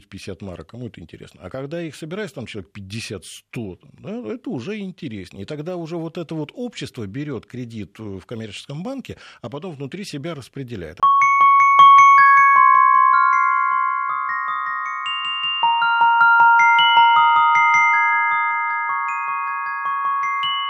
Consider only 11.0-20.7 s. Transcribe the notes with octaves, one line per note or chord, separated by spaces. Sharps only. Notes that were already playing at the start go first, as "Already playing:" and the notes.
C#6
C#7
C#6
C#7
C#6
C#7
G#6
C#7
C6
C6
C6
F6
C7
C6
C6
C6
D#6
A#6
D#6
A#6
C#7
F7
F7
F7
A#5
F6
A#5
F6
A#5
C7
F#7
A#5
D#6
D#6
C7
C7
G#6
G#6
D#6
D#6
G#6
C#6
D#7
C#6
G#6
G#6
C#6
C#6
C7
F#7